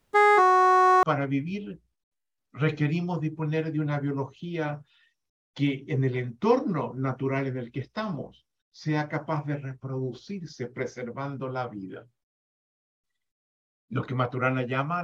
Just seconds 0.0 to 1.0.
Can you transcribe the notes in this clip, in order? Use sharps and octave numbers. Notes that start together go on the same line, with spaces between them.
G#4
F#4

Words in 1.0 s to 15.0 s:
para vivir requerimos disponer de una biología que en el entorno natural en el que estamos sea capaz de reproducirse preservando la vida. Lo que Maturana llama